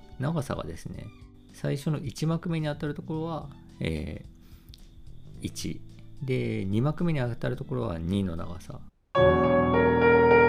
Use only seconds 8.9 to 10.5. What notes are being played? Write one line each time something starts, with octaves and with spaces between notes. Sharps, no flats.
E1 E2 B2 F#3 C#5
C#5
A#4
A#4
A#4